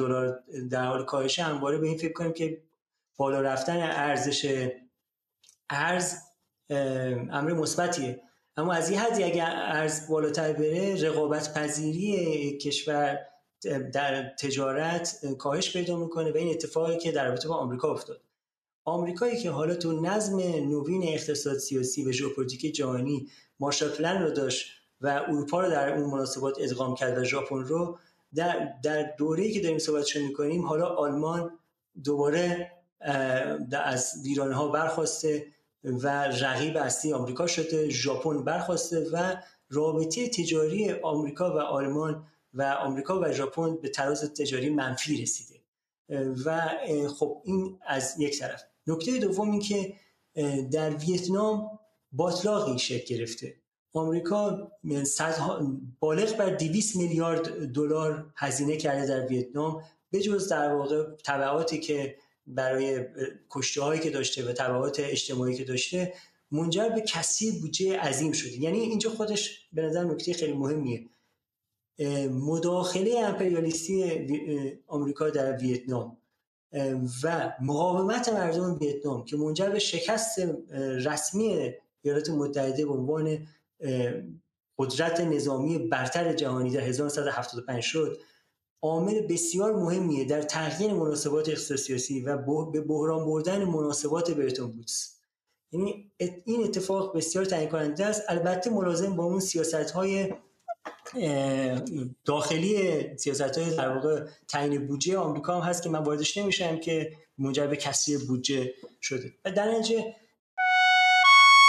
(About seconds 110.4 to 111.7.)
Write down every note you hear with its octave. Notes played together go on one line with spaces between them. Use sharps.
F#5
C#6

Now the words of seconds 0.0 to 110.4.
دلار در حال کاهش همواره به این فکر کنیم که بالا رفتن ارزش ارز امر مثبتیه. اما از این حدی اگر ارز بالاتر بره رقابت پذیری کشور در تجارت کاهش پیدا می‌کنه و این اتفاقی که در رابطه با آمریکا افتاد. آمریکایی که حالا تو نظم نوین اقتصاد سیاسی و ژئوپلیتیک جهانی Marshall Plan رو داشت و اروپا رو در اون مناسبات ادغام کرد و ژاپن رو در در دوره‌ای که داریم صحبتش می‌کنیم حالا آلمان دوباره از ویرانه ها برخواسته و رقیب اصلی آمریکا شده ژاپن برخواسته و رابطه تجاری آمریکا و آلمان و آمریکا و ژاپن به تراز تجاری منفی رسیده. و خب این از یک طرف. نکته دوم این که در ویتنام باطلاقی شکل گرفته. آمریکا بالغ بر 200 میلیارد دلار هزینه کرده در ویتنام به جز در واقع تبعاتی که برای کشته هایی که داشته و تبعات اجتماعی که داشته منجر به کسی بودجه عظیم شده یعنی اینجا خودش به نظر نکته خیلی مهمیه. مداخله امپریالیستی آمریکا در ویتنام و مقاومت مردم ویتنام که منجر به شکست رسمی ایالات متحده به عنوان قدرت نظامی برتر جهانی در 1975 شد عامل بسیار مهمیه در تغییر مناسبات اقتصاد سیاسی و به بحران بردن مناسبات برتون بودز. یعنی این اتفاق بسیار تعیین کننده است. البته ملازم با اون سیاست های داخلی سیاست های در واقع تعیین بودجه آمریکا هم هست که من واردش نمیشم که منجر به کسری بودجه شده. و در نتیجه